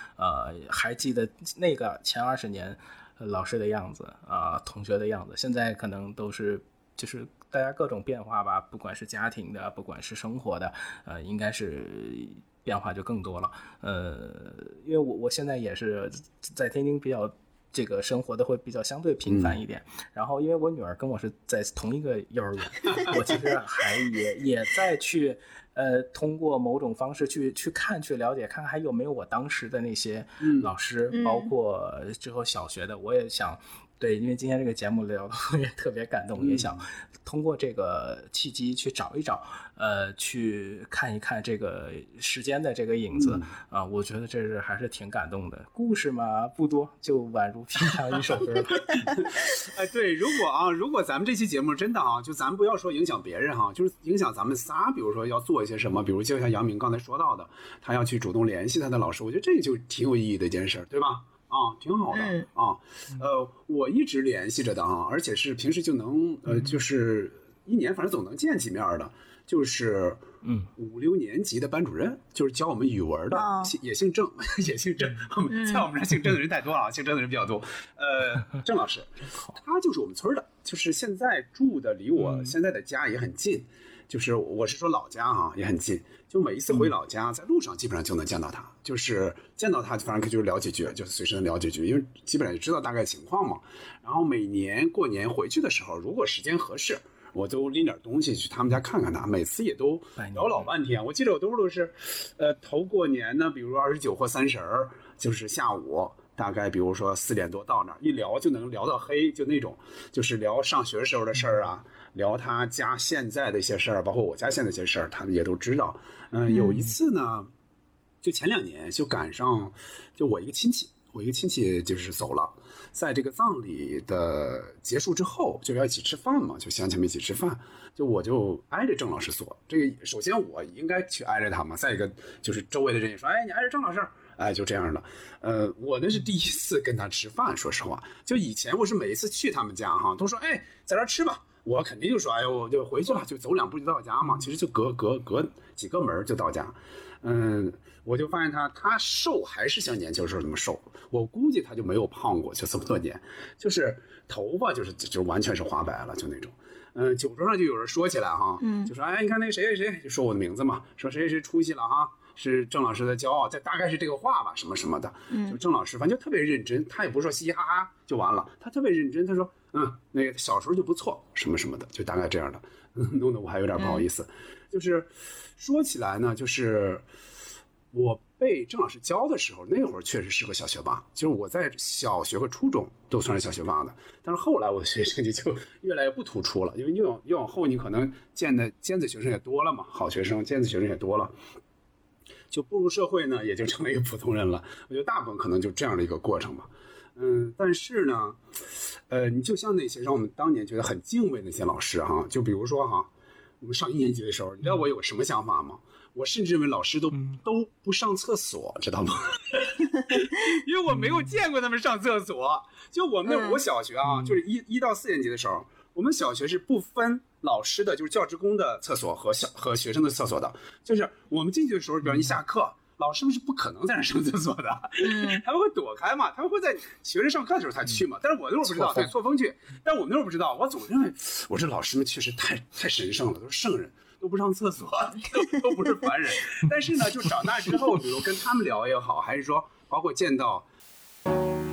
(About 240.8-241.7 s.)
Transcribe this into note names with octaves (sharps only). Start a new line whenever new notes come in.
D#2 D#3 F#3 C#5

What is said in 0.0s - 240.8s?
呃，还记得那个前二十年。老师的样子啊，同学的样子，现在可能都是就是大家各种变化吧，不管是家庭的，不管是生活的，呃，应该是变化就更多了。呃，因为我我现在也是在天津比较这个生活的会比较相对频繁一点，然后因为我女儿跟我是在同一个幼儿园，我其实还也也在去。呃，通过某种方式去去看、去了解，看看还有没有我当时的那些老师，包括之后小学的，我也想。对，因为今天这个节目聊的我 也特别感动，也想通过这个契机去找一找，呃，去看一看这个时间的这个影子啊，我觉得这是还是挺感动的。故事嘛不多，就宛如平常一首歌。哎，对，如果啊，如果咱们这期节目真的啊，就咱不要说影响别人哈，就是影响咱们仨，比如说要做一些什么，比如就像杨明刚才说到的，他要去主动联系他的老师，我觉得这就挺有意义的一件事，对吧？啊，挺好的啊，呃，我一直联系着的啊，而且是平时就能呃，就是一年反正总能见几面的，就是嗯五六年级的班主任，就是教我们语文的，也姓郑，也姓郑，在我们这姓郑的人太多了，姓郑的人比较多。呃，郑老师，他就是我们村的，就是现在住的离我现在的家也很近。就是我是说老家啊，也很近，就每一次回老家，在路上基本上就能见到他，就是见到他，反正就是聊几句，就是随身聊几句，因为基本上也知道大概情况嘛。然后每年过年回去的时候，如果时间合适，我都拎点东西去他们家看看他，每次也都聊老半天。我记得我都是，呃，头过年呢，比如二十九或三十儿，就是下午。大概比如说四点多到那儿，一聊就能聊到黑，就那种，就是聊上学时候的事儿啊，聊他家现在的一些事儿，包括我家现在一些事儿，他们也都知道。嗯，有一次呢，就前两年就赶上，就我一个亲戚，我一个亲戚就是走了，在这个葬礼的结束之后，就要一起吃饭嘛，就乡亲们一起吃饭，就我就挨着郑老师坐。这个首先我应该去挨着他嘛，再一个就是周围的人也说，哎，你挨着郑老师。哎，就这样的，呃，我那是第一次跟他吃饭，说实话，就以前我是每一次去他们家哈，都说哎，在这吃吧，我肯定就说哎呦，我就回去了，就走两步就到家嘛，其实就隔隔隔几个门就到家，嗯，我就发现他他瘦还是像年轻时候那么瘦，我估计他就没有胖过，就这么多年，就是头发就是就完全是花白了，就那种，嗯，酒桌上就有人说起来哈，嗯，就说哎，你看那个谁谁谁，就说我的名字嘛，说谁谁谁出息了哈。是郑老师的骄傲，这大概是这个话吧，什么什么的。嗯，就郑老师，反正就特别认真，他也不说嘻嘻哈哈就完了，他特别认真。他说，嗯，那个小时候就不错，什么什么的，就大概这样的，弄得我还有点不好意思。就是说起来呢，就是我被郑老师教的时候，那会儿确实是个小学霸，就是我在小学和初中都算是小学霸的。但是后来我的学习成绩就越来越不突出了，因为越往越往后，你可能见的尖子学生也多了嘛，好学生尖子学生也多了。就步入社会呢，也就成了一个普通人了。我觉得大部分可能就这样的一个过程吧。嗯，但是呢，呃，你就像那些让我们当年觉得很敬畏那些老师哈，就比如说哈，我们上一年级的时候，你知道我有什么想法吗？我甚至认为老师都都不上厕所，知道吗？因为我没有见过他们上厕所。就我们我小学啊，就是一一到四年级的时候，我们小学是不分。老师的就是教职工的厕所和小和学生的厕所的，就是我们进去的时候，比如一下课，老师们是不可能在那上厕所的，他们会躲开嘛，他们会在学生上课的时候才去嘛。但是我那会儿不知道，对，错峰去。但我们那会儿不知道，我总认为，我这老师们确实太太神圣了，都是圣人，都不上厕所，都不是凡人。但是呢，就长大之后，比如跟他们聊也好，还是说包括见到。